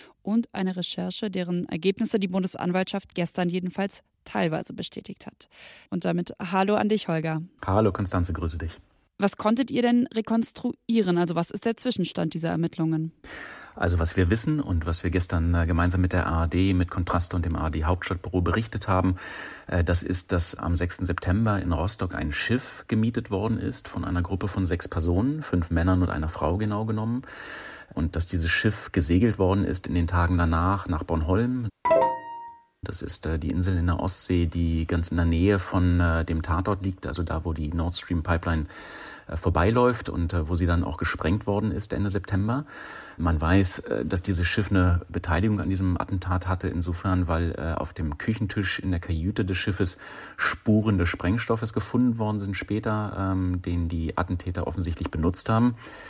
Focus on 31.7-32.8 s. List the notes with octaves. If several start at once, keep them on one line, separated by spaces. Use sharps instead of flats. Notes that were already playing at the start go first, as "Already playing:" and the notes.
B5
E5
C5
A#5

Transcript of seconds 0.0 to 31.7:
und eine Recherche, deren Ergebnisse die Bundesanwaltschaft gestern jedenfalls teilweise bestätigt hat. Und damit Hallo an dich, Holger. Hallo, Konstanze, grüße dich. Was konntet ihr denn rekonstruieren? Also was ist der Zwischenstand dieser Ermittlungen? Also was wir wissen und was wir gestern äh, gemeinsam mit der ARD, mit Kontraste und dem ARD Hauptstadtbüro berichtet haben, äh, das ist, dass am 6. September in Rostock ein Schiff gemietet worden ist von einer Gruppe von sechs Personen, fünf Männern und einer Frau genau genommen und dass dieses Schiff gesegelt worden ist in den Tagen danach nach Bornholm.